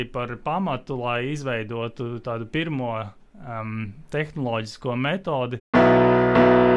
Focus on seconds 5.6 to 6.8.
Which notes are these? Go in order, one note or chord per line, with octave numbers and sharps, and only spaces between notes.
B1 B2 F#3 B3 E4
B1 B2 F#3 B3 E4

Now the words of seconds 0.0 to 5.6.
par pamatu, lai izveidotu tādu pirmo um, tehnoloģisko metodi